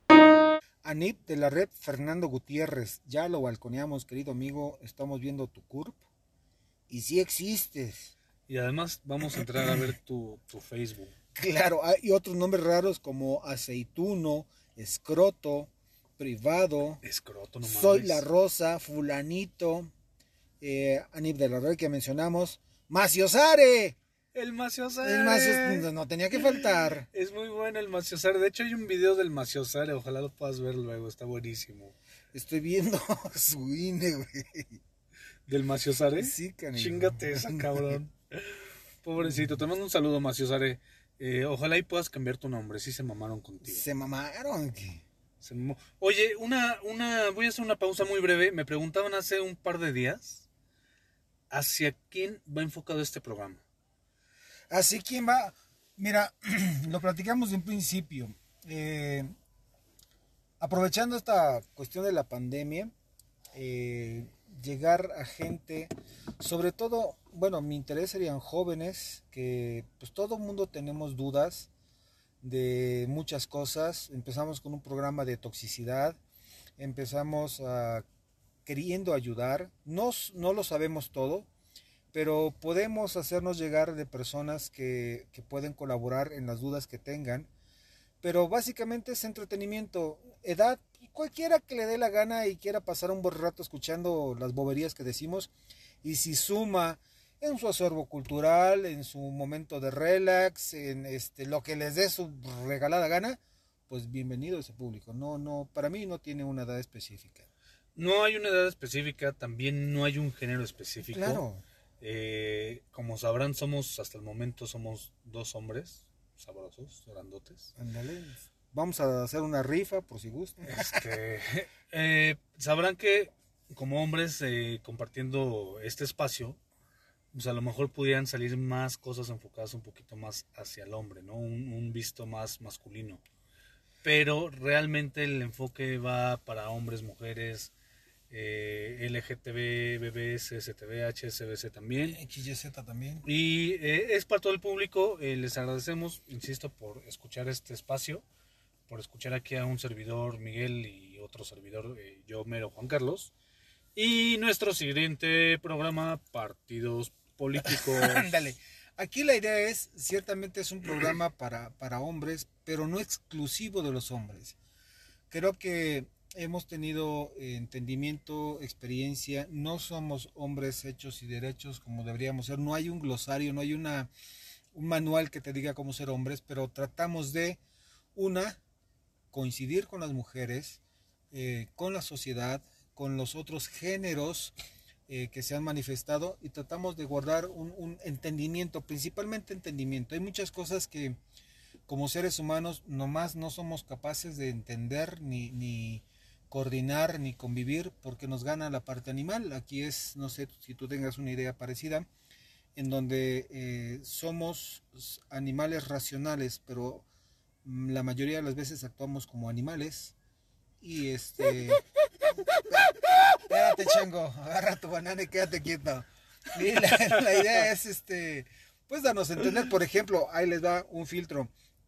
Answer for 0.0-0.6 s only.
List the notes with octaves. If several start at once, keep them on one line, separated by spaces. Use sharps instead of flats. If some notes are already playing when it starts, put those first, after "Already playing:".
D#4